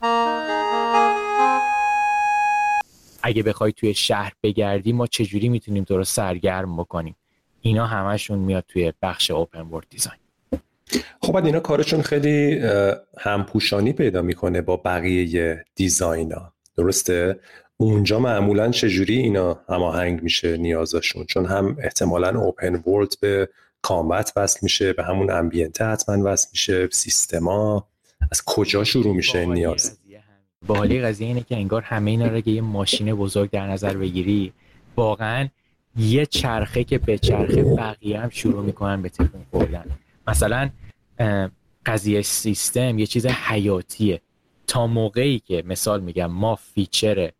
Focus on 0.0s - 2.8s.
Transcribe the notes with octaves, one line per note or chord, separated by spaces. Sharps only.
A#3 A#5
D#4
G#4
A#3
G#4 G#5
G#4
C4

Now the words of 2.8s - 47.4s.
اگه بخوای توی شهر بگردی ما چجوری می‌تونیم درست سرگرم بکنیم؟ اینا همشون میاد توی بخش اوپن ورلد دیزاین خب اینا کارشون خیلی همپوشانی پیدا می‌کنه با بقیه دیزاینا. درسته؟ اونجا معمولا چجوری اینا هماهنگ میشه نیازشون؟ چون هم احتمالا اوپن ورلد به combat وصل میشه به همون ambient ه حتما وصل میشه سیستما. از کجا شروع میشه این نیاز؟ باحالی قضیه اینه که انگار همه اینا رو یه ماشین بزرگ در نظر بگیری واقعا یه چرخه که به چرخه بقیه هم شروع می‌کنن به تکون خوردن. مثلا قضیه سیستم یه چیز حیاتیه. تا موقعی که مثال میگم ما feature